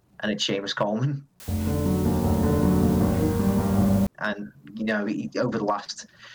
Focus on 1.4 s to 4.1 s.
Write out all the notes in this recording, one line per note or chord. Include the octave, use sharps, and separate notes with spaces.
F1
D3
F#3
D#2
F1
D3
F#3
D#2
G#1
D#3
G3
G2
G#1